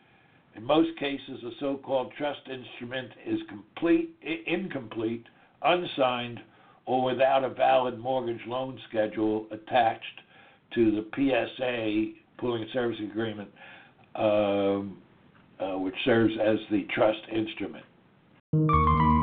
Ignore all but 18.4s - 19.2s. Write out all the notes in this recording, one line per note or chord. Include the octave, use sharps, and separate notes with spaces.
D#3
D6
D#2 C#6
C6
D#2
B5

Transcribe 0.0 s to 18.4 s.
In most cases, a so called trust instrument is complete, incomplete, unsigned, or without a valid mortgage loan schedule attached to the PSA pooling and servicing agreement, um, uh, which serves as the trust instrument.